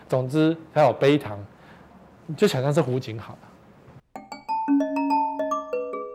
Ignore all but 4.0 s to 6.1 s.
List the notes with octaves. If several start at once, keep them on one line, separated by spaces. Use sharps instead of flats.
G5
G#5
A5
C#4
D#5
A#5
A5
D#5
D6
B4
G#4